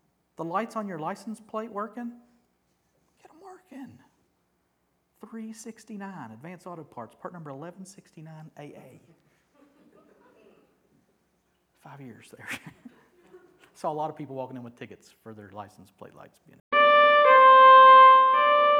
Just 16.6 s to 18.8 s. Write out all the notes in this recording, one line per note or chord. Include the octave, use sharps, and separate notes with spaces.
D5
C5
D5